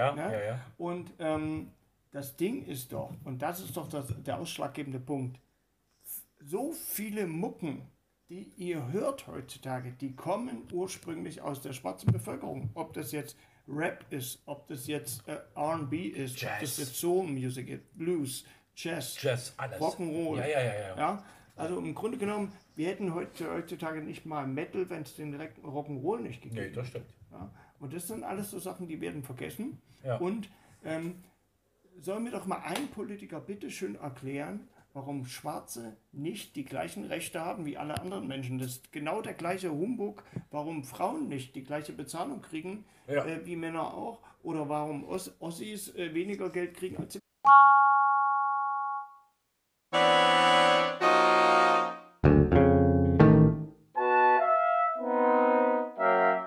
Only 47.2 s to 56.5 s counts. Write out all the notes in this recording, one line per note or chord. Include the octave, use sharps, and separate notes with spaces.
G#5 C#6 F6
E3 B3 C4 D4 C#5 D5
F3 A#3 C#4 D#4 F4 F#4
F#1 D2
F2 C#3
A1 D#3 A3
B2 F#4 B4 A5
E5 F5
B3 C4 D#4
F#3 A#3 C#4 E5 F5 G5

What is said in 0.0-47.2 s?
ja, ne? ja, ja. Und ähm, das Ding ist doch, und das ist doch das, der ausschlaggebende Punkt, so viele Mucken, die ihr hört heutzutage, die kommen ursprünglich aus der schwarzen Bevölkerung. Ob das jetzt Rap ist, ob das jetzt äh, RB ist, ob Jazz. das jetzt Soul Music ist, Blues, Jazz, Jazz, alles. Rock'n'Roll. Ja, ja, ja, ja. ja? Also im Grunde genommen, wir hätten heutzutage nicht mal Metal, wenn es den direkten Rock'n'Roll nicht gegeben Nee, das stimmt. ja? Und das sind alles so Sachen, die werden vergessen. Ja. Und ähm, soll mir doch mal ein Politiker bitte schön erklären, warum Schwarze nicht die gleichen Rechte haben wie alle anderen Menschen. Das ist genau der gleiche Humbug, warum Frauen nicht die gleiche Bezahlung kriegen Ja. äh, wie Männer auch. Oder warum Os Ossis äh, weniger Geld kriegen als